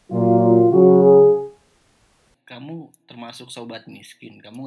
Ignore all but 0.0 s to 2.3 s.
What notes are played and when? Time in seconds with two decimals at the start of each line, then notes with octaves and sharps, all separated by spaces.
0.10 A#2 F#3 F4
0.41 F4
0.72 C#3 F#3 F#4
1.03 G#4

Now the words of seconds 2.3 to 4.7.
kamu termasuk sobat miskin. Kamu